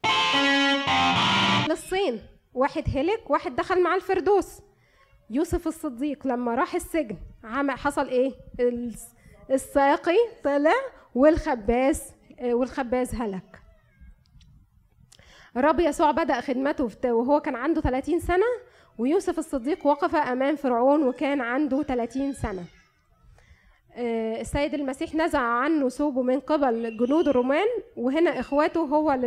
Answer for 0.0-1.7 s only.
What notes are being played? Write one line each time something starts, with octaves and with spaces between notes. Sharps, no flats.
A4 C5
C#4
F2
G2 A#2